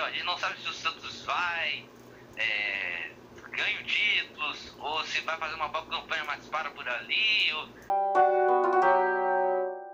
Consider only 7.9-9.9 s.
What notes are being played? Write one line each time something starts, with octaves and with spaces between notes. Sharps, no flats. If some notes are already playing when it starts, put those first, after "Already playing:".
Already playing: G3
D4 F#4
B3
F4
F#4
F#3 G4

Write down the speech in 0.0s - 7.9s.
A gente não sabe se o Santos vai, é, ganha títulos, ou se vai fazer uma boa campanha, mas para por ali, ou,